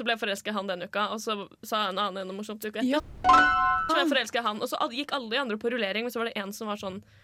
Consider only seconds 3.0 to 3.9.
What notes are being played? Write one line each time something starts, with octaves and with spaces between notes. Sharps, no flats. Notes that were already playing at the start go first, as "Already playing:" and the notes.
F#5 C6 E6 F#6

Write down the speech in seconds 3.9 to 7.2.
så ble jeg forelska i han. Og så gikk alle de andre på rullering, men så var det en som var sånn